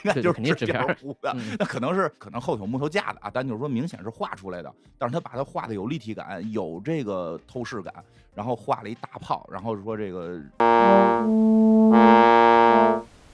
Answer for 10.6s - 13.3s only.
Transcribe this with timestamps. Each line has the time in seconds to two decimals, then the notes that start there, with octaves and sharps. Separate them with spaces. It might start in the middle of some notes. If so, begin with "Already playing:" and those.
Already playing: A#2
10.81 G3
11.18 A3
11.93 A#2
12.68 A3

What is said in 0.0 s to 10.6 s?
就是纸片。糊的。嗯 那可能是可能后头有木头架的啊，但就是说明显是画出来的，但是他把它画的有立体感，有这个透视感，然后画了一大炮，然后说这个